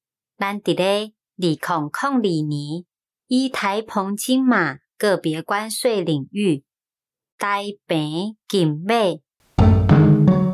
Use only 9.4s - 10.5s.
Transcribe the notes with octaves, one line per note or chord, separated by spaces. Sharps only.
A1 F#2 A3
D3 D#3 G#3
F#3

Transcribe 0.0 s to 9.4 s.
咱伫咧二零零二年以台澎金马个别关税领域，台澎金马